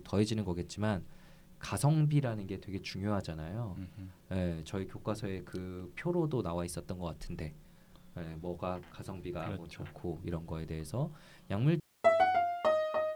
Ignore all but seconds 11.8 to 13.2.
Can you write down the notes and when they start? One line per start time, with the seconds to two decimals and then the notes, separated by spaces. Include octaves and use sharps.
12.04 E5
12.20 F#5
12.34 F5
12.65 D#5
12.94 D#5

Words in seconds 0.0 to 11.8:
더해지는 거겠지만 가성비라는 게 되게 중요하잖아요. 예, 저희 교과서에 그 표로도 나와 있었던 것 같은데 예, 뭐가 가성비가 뭐 그렇죠. 좋고 이런 거에 대해서 약물